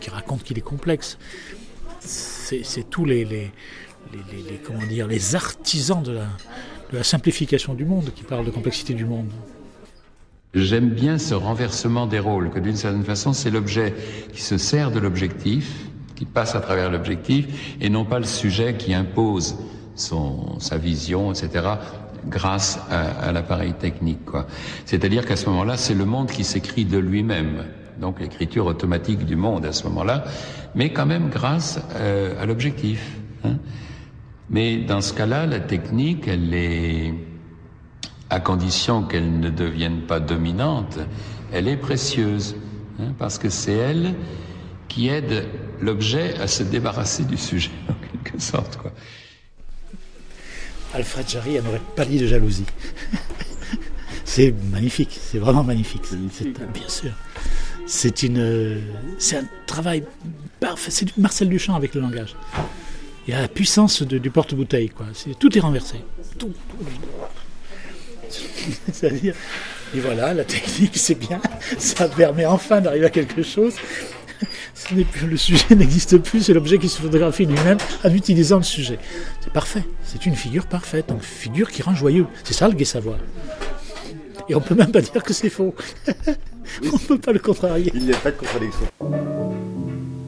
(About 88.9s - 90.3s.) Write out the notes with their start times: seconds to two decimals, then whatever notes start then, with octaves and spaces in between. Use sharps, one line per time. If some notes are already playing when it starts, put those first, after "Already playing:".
89.01 F#2 D3 F3 C#5
89.13 D5
89.25 D#5
89.38 A2 F#3 A4
89.75 F2 C3 E3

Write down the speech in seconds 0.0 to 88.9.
qu'il raconte qu'il est complexe. C'est tous les, les, comment dire, les artisans de la, de la simplification du monde qui parlent de complexité du monde. J'aime bien ce renversement des rôles, que d'une certaine façon, c'est l'objet qui se sert de l'objectif, qui passe à travers l'objectif, et non pas le sujet qui impose son, sa vision, etc., grâce à, l'appareil technique. C'est-à-dire qu'à ce moment-là, c'est le monde qui s'écrit de lui-même, donc l'écriture automatique du monde à ce moment-là, mais quand même grâce euh, à l'objectif. Hein. Mais dans ce cas-là, la technique, elle est, à condition qu'elle ne devienne pas dominante, elle est précieuse, hein, parce que c'est elle qui aide l'objet à se débarrasser du sujet, en quelque sorte. Quoi. Alfred Jarry en aurait pâli de jalousie. c'est magnifique, c'est vraiment magnifique. bien sûr. C'est une, c'est un travail parfait. C'est du Marcel Duchamp avec le langage. Il y a la puissance du porte-bouteille, quoi. tout est renversé. Tout. C'est-à-dire, et voilà, la technique, c'est bien. Ça permet enfin d'arriver à quelque chose le sujet n'existe plus, c'est l'objet qui se photographie lui-même en utilisant le sujet. C'est parfait, c'est une figure parfaite, donc figure qui rend joyeux. C'est ça le gai savoir. Et on peut même pas dire que c'est faux. on ne peut pas le contrarier. Il n'y a pas de contradiction